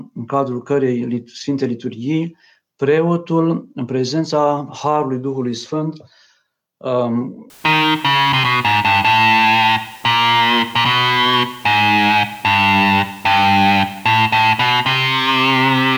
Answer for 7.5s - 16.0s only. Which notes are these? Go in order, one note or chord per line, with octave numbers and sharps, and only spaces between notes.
D#3
C#3
C3
B2
G#2
G2
A2
A#2
A#2
B2
G#2
G2
G2
A2
A2
B2
C3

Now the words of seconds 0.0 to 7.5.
în cadrul cărei Sfinte Liturghii, preotul, în prezența Harului Duhului Sfânt, um,